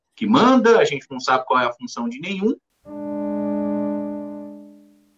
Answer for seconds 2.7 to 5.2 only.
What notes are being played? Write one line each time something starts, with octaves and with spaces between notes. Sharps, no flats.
G#3 D4